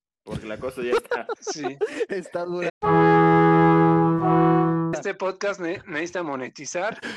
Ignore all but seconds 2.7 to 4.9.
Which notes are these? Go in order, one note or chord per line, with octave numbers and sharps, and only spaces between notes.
E3 G#4
E3 F#4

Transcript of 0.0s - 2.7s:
porque la cosa ya está. Sí. Está dura.